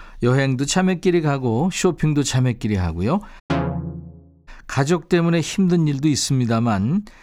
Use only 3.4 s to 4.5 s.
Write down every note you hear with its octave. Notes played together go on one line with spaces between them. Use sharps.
E2 C#3 E3 F3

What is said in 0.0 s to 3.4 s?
여행도 자매끼리 가고 쇼핑도 자매끼리 하고요.